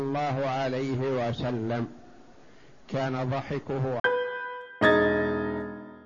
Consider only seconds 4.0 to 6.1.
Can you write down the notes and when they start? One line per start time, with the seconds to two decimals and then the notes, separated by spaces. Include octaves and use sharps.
4.04 B4 G6
4.81 E1 D#4 G#6 A6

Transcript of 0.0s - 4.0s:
الله عليه وسلم. كان ضحكه